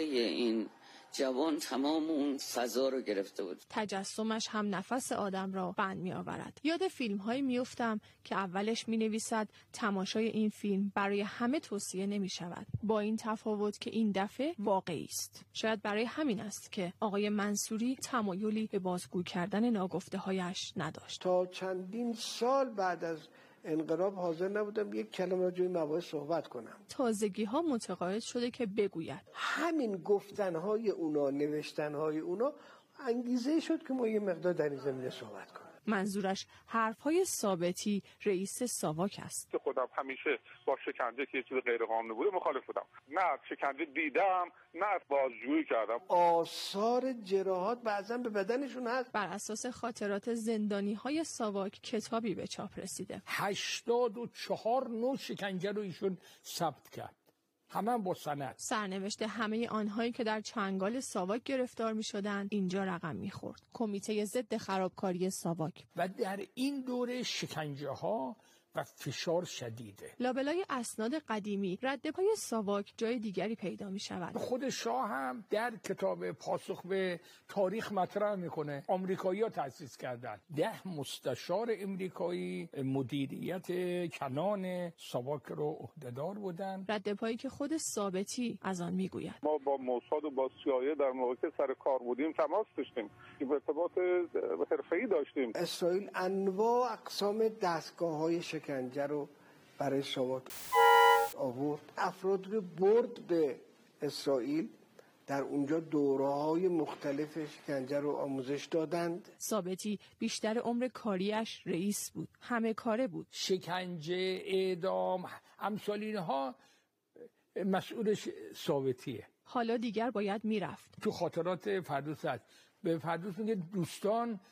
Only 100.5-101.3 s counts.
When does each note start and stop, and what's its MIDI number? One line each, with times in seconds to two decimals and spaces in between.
100.74 101.22 70
100.74 101.22 73
100.74 101.22 80
100.74 101.15 83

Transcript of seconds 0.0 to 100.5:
این جوان تمام اون فضا رو گرفته بود تجسمش هم نفس آدم را بند می آورد. یاد فیلم هایی می افتم که اولش می نویسد تماشای این فیلم برای همه توصیه نمی شود. با این تفاوت که این دفعه واقعی است. شاید برای همین است که آقای منصوری تمایلی به بازگو کردن ناگفته هایش نداشت. تا چندین سال بعد از انقلاب حاضر نبودم یک کلمه راجع مباحث صحبت کنم. تازگی ها متقاعد شده که بگوید. همین گفتنهای اونا نوشتنهای اونا انگیزه شد که ما یه مقدار در این زمینه صحبت کنیم. منظورش حرفهای ثابتی رئیس ساواک است. که خودم همیشه با شکنجه که یه چیز غیر قانونی بوده مخالف بودم. نه شکنجه دیدم نه بازجویی کردم. آثار جراحات بعضا به بدنشون هست. بر اساس خاطرات زندانی های ساواک کتابی به چاپ رسیده. هشتاد و چهار نوع شکنجه رو ایشون ثبت کرد. همه با سند سرنوشت همه آنهایی که در چنگال ساواک گرفتار می شدند اینجا رقم می خورد. کمیته ضد خرابکاری ساواک و در این دوره شکنجه ها و فشار شدیده. لابلای اسناد قدیمی رد پای ساواک جای دیگری پیدا می شود خود شاه هم در کتاب پاسخ به تاریخ مطرح می‌کنه. آمریکایی ها تأسیس کردن. ده مستشار امریکایی مدیریت کنان ساواک رو عهدهدار بودن. رد پایی که خود ثابتی از آن می‌گوید. ما با موساد و با سیایه در موقع سر کار بودیم تماس داشتیم. ارتباط حرفه‌ای داشتیم. اسرائیل انواع اقسام دستگاه های شکنجه رو برای ساواک